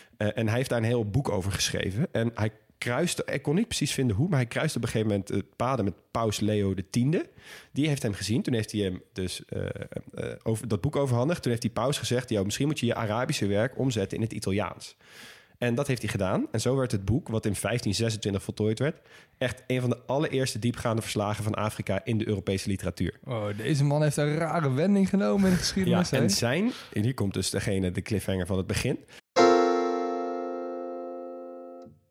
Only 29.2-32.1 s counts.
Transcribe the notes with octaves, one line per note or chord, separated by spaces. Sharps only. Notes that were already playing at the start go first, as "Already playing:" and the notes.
C4 F4 A4 A#4 C5 C#5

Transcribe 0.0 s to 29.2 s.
Eh, en hij heeft daar een heel boek over geschreven. En hij kruiste, ik kon niet precies vinden hoe, maar hij kruiste op een gegeven moment het paden met paus Leo X. Die heeft hem gezien. Toen heeft hij hem dus eh, eh, dat boek overhandigd. Toen heeft die paus gezegd, "Yo, misschien moet je je Arabische werk omzetten in het Italiaans. En dat heeft hij gedaan. En zo werd het boek, wat in 1526 voltooid werd, echt een van de allereerste diepgaande verslagen van Afrika in de Europese literatuur. Oh, deze man heeft een rare wending genomen in de Ja, geschiedenis. hè? en zijn, en hier komt dus degene, de cliffhanger van het begin.